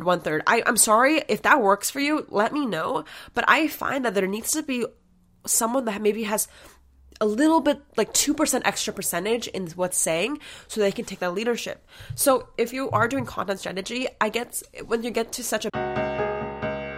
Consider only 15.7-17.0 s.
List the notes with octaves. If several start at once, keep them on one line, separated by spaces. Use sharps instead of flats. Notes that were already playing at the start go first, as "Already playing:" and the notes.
C#2 F#4
C#2
C#2 G#4
C#2
C#2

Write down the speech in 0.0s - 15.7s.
one third. I, I'm sorry if that works for you. Let me know. But I find that there needs to be someone that maybe has a little bit like 2% extra percentage in what's saying so they can take that leadership. So if you are doing content strategy, I get when you get to such a